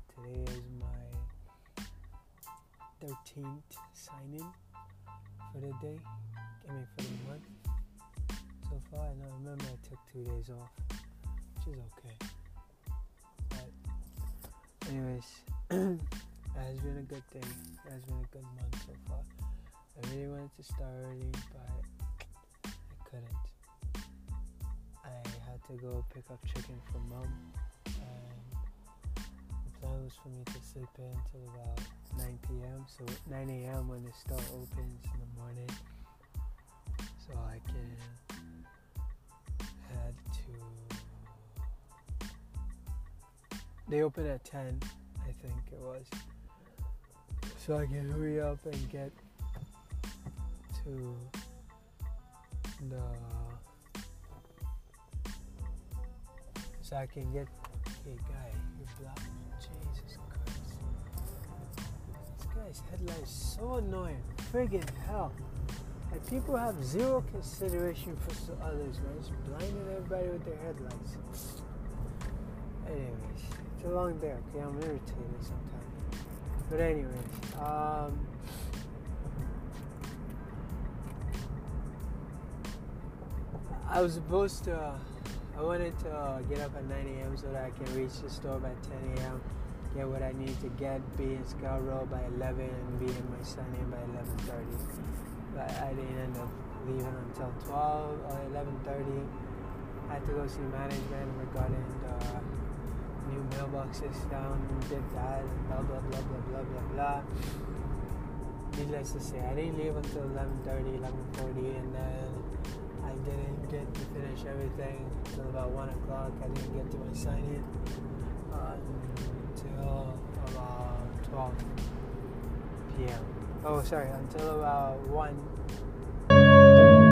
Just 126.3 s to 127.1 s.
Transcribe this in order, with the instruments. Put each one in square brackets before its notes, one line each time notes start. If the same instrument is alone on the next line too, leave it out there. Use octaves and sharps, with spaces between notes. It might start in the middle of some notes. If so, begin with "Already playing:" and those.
Already playing: [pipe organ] F#2 C#3 G#3 [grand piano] C#5
[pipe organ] G#2 D#3 A3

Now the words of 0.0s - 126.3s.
today is my 13th signing for the day. I mean, for the month so far. And I remember I took two days off, which is okay. But, anyways, it has been a good day. It has been a good month so far. I really wanted to start early, but I couldn't. I had to go pick up chicken from mom, for me to sleep in until about 9 p.m. So 9 a.m. when the store opens in the morning, so I can head to. They open at 10, I think it was. So I can hurry up and get to the so I can get. Hey, guy, you blocked me. Jesus Christ. This guy's headlight is so annoying. Friggin' hell. Like, people have zero consideration for others, man. Just blinding everybody with their headlights. Anyways, it's a long day, okay? I'm irritated sometimes. But, anyways, um. I was supposed to. Uh, I wanted to uh, get up at 9 a.m. so that I can reach the store by 10 a.m. Get what I need to get, be in Scarborough by 11, and be in my signing by 11:30. But I didn't end up leaving until 12 or 11:30. I had to go see management regarding the new mailboxes down. Did that, blah blah blah blah blah blah blah. Needless to say, I didn't leave until 11:30, 11:40, and then I didn't get to finish everything until about 1 o'clock. I didn't get to my signing uh, until about 12 p.m. Oh, sorry, until about 1,